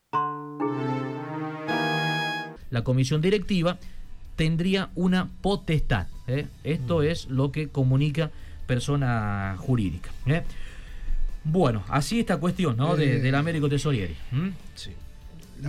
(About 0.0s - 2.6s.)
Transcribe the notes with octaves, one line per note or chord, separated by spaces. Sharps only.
D3 A#5 C6
C3 D4 E4 G#4 A4
D#3
E3 A#3 G4 G#5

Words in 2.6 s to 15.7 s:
la comisión directiva tendría una potestad. ¿eh? Esto es lo que comunica persona jurídica. ¿eh? Bueno, así esta cuestión, ¿no? De- Eh. del Américo Tesorieri. ¿m? La